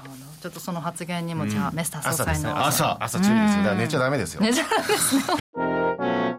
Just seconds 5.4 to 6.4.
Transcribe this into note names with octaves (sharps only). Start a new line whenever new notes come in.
F2 C3 D#4 A#4
B2 F3 F#3 A3 C#4